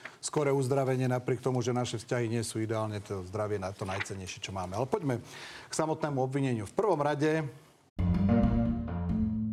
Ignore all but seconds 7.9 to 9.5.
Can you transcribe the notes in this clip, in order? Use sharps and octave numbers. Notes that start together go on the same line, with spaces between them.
F2
G2
A#2
A#2
E2
F2
A2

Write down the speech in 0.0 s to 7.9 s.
skore uzdravenie, napriek tomu, že naše vzťahy nie sú ideálne, to zdravie na to najcenejšie, čo máme. Ale poďme k samotnému obvineniu. V prvom rade